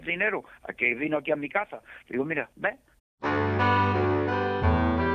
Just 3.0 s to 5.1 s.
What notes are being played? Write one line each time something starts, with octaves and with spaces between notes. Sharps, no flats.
D2 G2
D3 G3 B3
D2
D3 G3 B3
E2 A2
G3 E4 G4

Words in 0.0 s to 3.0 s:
dinero a que vino aquí a mi casa. Le digo, mira, ve,